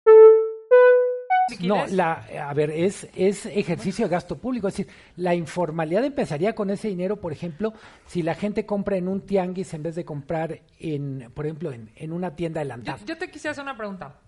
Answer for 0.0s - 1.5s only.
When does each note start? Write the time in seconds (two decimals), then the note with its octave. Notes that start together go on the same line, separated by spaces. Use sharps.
0.06 A4
0.71 B4
1.30 F#5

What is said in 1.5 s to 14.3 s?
¿No es? No, la, a ver, es, es ejercicio de gasto público. Es decir, la informalidad empezaría con ese dinero, por ejemplo, si la gente compra en un tianguis en vez de comprar, en, por ejemplo, en, en una tienda Yo, adelantada. yo te quisiera hacer una pregunta.